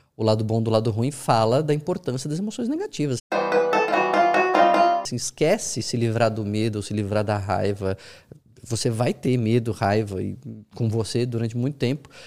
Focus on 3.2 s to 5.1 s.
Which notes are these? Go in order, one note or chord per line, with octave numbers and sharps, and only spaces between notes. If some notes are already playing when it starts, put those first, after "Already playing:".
E3 G3 B3 C5
B4
A4
F4
E3 G3 B3 F#4
F4
F#4
G3 C4 D#4 F4
F4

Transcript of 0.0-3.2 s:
O lado bom do lado ruim fala da importância das emoções negativas.